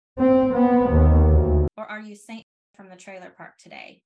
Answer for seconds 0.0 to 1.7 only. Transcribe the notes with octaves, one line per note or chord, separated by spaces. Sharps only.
C4
B3
D#2
D2